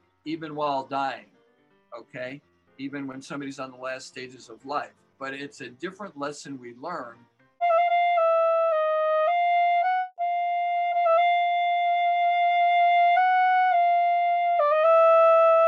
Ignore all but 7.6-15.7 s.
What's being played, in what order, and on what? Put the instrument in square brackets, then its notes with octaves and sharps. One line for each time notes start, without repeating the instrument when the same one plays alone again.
[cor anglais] F5
E5
F5
F5
E5
D#5
F5
F#5
F5
F5
E5
F5
F#5
F5
D5
D#5
E5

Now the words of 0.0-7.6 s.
even while dying, okay? Even when somebody's on the last stages of life. But it's a different lesson we learn.